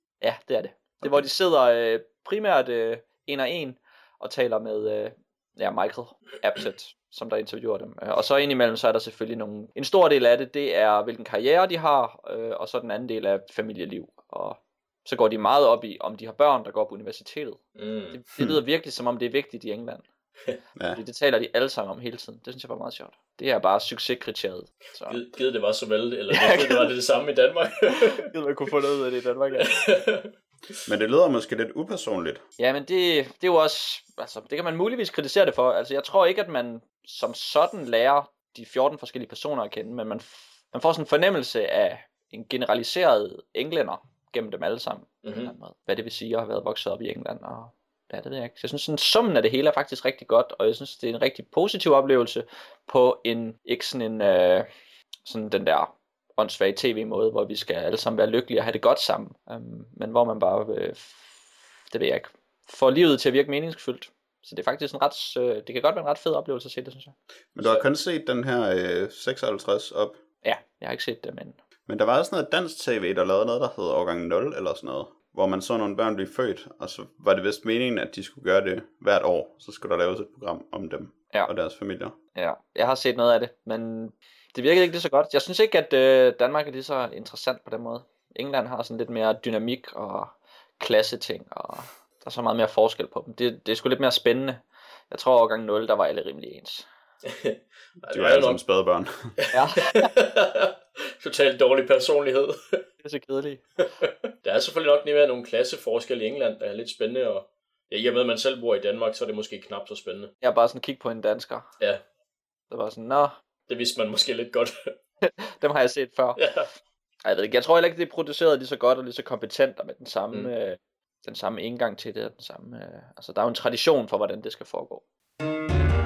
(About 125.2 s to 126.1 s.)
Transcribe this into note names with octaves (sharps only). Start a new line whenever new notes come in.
D#3
B1 E2 D3 F#3 F4
A#2 G3 A#3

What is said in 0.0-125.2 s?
Ja, det er det. Det er, hvor de sidder øh, primært øh, en og en og taler med øh, ja, Michael Apted, som der interviewer dem. Øh, Og så indimellem, så er der selvfølgelig nogle... En stor del af det, det er, hvilken karriere de har, øh, og så den anden del af familieliv. Og så går de meget op i, om de har børn, der går på universitetet. Mm. Det, det lyder virkelig, som om det er vigtigt i England. Ja. Fordi det taler de alle sammen om hele tiden. Det synes jeg var meget sjovt. Det er bare succeskriteriet. Så Givet, givet det var så vel, eller det, det var det, det samme i Danmark. gider man kunne få noget ud af det i Danmark. Ja. Men det lyder måske lidt upersonligt. Ja, men det, det er jo også, altså det kan man muligvis kritisere det for. Altså jeg tror ikke, at man som sådan lærer de 14 forskellige personer at kende, men man, f- man får sådan en fornemmelse af en generaliseret englænder gennem dem alle sammen. Mhm. Mm-hmm. Hvad det vil sige at have været vokset op i England. Og, ja, det ved jeg ikke. Så jeg synes, sådan, summen af det hele er faktisk rigtig godt, og jeg synes, det er en rigtig positiv oplevelse på en, ikke sådan en, øh, sådan den der åndssvage tv-måde, hvor vi skal alle sammen være lykkelige og have det godt sammen. Um, men hvor man bare, øh, det ved jeg ikke, får livet til at virke meningsfyldt. Så det er faktisk en ret, øh, det kan godt være en ret fed oplevelse at se det, synes jeg. Men du har kun set den her øh, 56 op. Ja, jeg har ikke set det, men Men der var også noget dansk tv, der lavede noget, der hed Årgang 0 eller sådan noget. Hvor man så nogle børn blive født, og så var det vist meningen, at de skulle gøre det hvert år. Så skulle der laves et program om dem Ja. og deres familier. ja, jeg har set noget af det, men det virkede ikke lige så godt. Jeg synes ikke, at øh, Danmark er lige så interessant på den måde. England har sådan lidt mere dynamik og klasseting, og der er så meget mere forskel på dem. Det, det er sgu lidt mere spændende. Jeg tror, overgang 0, der var alle rimelig ens. De det var er alle jo sammen spædbørn. Ja, Totalt dårlig personlighed. det er så kedeligt. Der er selvfølgelig nok mere nogle klasseforskelle i England, der er lidt spændende, og ja, i og med, at man selv bor i Danmark, så er det måske knap så spændende. Jeg har bare sådan kigget på en dansker. Ja, Der var sådan, nå, det vidste man måske lidt godt. dem har jeg set før. ja. Jeg ved ikke, jeg tror heller ikke, det er produceret lige så godt og lige så kompetent og med den samme, Mm. øh, den samme indgang til det. og Den samme, øh, altså, der er jo en tradition for, hvordan det skal foregå.